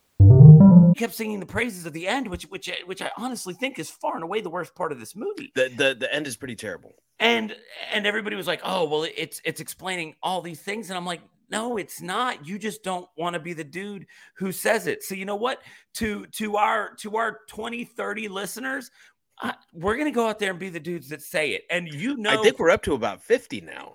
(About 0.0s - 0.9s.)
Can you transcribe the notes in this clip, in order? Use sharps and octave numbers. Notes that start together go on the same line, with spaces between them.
G2
C3
D#3
G3
F3